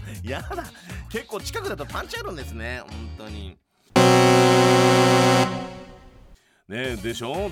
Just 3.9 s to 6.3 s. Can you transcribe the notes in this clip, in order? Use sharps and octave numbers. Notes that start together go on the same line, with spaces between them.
B2 F#3 C4